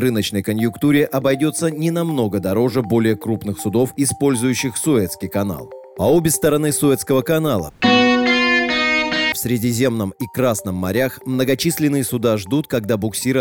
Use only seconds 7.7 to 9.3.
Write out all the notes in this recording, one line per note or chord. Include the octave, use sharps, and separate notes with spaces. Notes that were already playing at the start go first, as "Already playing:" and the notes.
B3 F#4
F4
D#4
D#4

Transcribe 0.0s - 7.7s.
рыночной конъюнктуре обойдется не намного дороже более крупных судов, использующих Суэцкий канал. А обе стороны Суэцкого канала